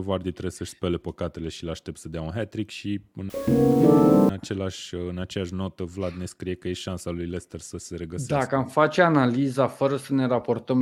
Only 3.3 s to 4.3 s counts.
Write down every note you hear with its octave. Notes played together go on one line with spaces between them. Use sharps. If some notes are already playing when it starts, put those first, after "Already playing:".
C#5
C#3 A#3 B3 E4
D#3 F3 D4 E4 A4 D5
G3 C4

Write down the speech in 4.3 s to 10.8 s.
același, uh, în aceeași notă Vlad ne scrie că e șansa lui Leicester să se regăsească. Dacă am face analiza fără să ne raportăm